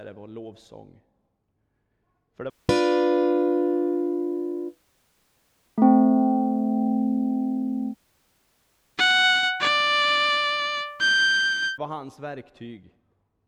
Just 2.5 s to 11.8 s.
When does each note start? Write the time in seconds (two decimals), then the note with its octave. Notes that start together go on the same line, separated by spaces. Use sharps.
2.69 D4 F4 B4
5.78 A3 C4
8.98 F#5
9.61 D5
11.01 G6